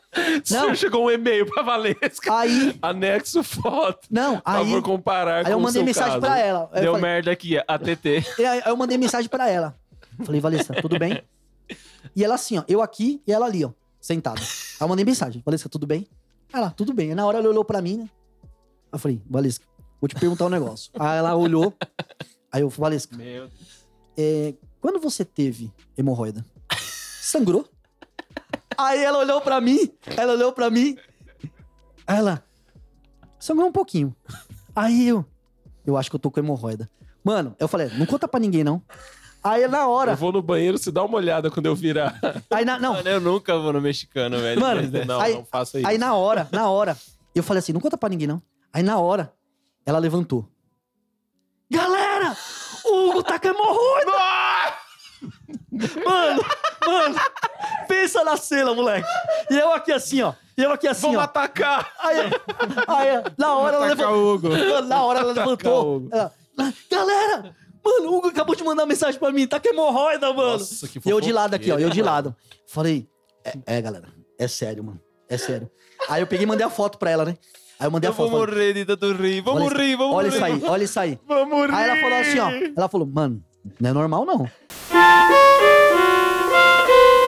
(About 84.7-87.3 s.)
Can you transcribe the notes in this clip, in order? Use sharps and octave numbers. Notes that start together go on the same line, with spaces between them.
F4 A5
C#5
G#4 D5
F4 F#4
C5 F5
B4 C5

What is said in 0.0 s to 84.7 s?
Não. Chegou um e-mail pra Valesca. Aí, Anexo foto. não, Por aí, favor, comparar aí com eu o mandei seu mensagem caso. pra ela. Deu falei- merda aqui, ATT. Aí eu mandei mensagem pra ela. Falei, Valesca, tudo bem? E ela assim, ó, eu aqui e ela ali, ó, sentada. Aí eu mandei mensagem, Valesca, tudo bem? Ela, tudo bem. Aí na hora ela olhou pra mim, né? Eu falei, Valesca, vou te perguntar um negócio. Aí ela olhou, Aí eu falei, Valesca, Meu é, quando você teve hemorroida, sangrou? Aí ela olhou pra mim, ela olhou pra mim, aí ela, sangrou um pouquinho. Aí eu, eu acho que eu tô com hemorroida. Mano, eu falei, não conta pra ninguém não. Aí na Eu hora, vou no banheiro, se dá uma olhada quando eu virar. aí na, não, Mano, eu nunca vou no mexicano, velho. Mano, dessa. Não, Aí- não faça isso. aí na hora, na hora, eu falei assim, não conta pra ninguém não. Aí na hora, ela levantou. Galera, o Hugo tá com hemorroida! Mano, mano, pensa na cena, moleque. E eu aqui assim, ó. E eu aqui assim, Vamos ó. atacar! Aí, aí, na hora ela Taca levantou. o Hugo. Mano, Na hora ela levantou. Hugo. Ela, Galera, mano, o Hugo acabou de mandar mensagem pra mim, tá com hemorroida, mano. Nossa, que eu de lado aqui, ó, eu de lado. Falei, é, é, galera, é sério, mano. É sério. Aí eu peguei e mandei a foto pra ela, né? Aí eu mandei Eu a foto. vou falei, morrer de tanto rir. Vamos olha, rir, vamos Olha rir. isso aí, olha isso aí. Vamos rir! Aí ela falou assim, ó. Ela falou, mano, não é normal não.